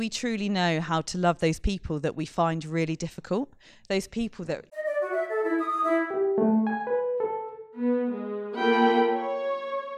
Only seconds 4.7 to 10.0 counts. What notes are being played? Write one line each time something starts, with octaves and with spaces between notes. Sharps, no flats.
D#5
D5
F#4
E5
A4
E4
D#6
D#6
E4
G4
A3
G#5
B4
A4
B3
G#3
A#3 F4 A4 G5 B5
C#5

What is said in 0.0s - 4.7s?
we truly know how to love those people that we find really difficult? Those people that